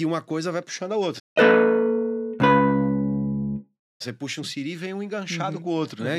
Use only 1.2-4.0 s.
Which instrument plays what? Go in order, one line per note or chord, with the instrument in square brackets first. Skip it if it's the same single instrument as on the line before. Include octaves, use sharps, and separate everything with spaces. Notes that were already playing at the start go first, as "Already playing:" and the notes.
[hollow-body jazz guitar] A#3 A4 B4 D#5
C#2 C#3 B4